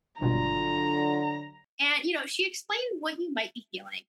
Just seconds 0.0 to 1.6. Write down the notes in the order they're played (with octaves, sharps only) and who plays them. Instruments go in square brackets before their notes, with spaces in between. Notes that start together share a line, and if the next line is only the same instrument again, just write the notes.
[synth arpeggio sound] G#1 G2 B2 [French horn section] D3 F#3 [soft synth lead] F4 [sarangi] A#5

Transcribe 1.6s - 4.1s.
and you know, she explained what you might be feeling.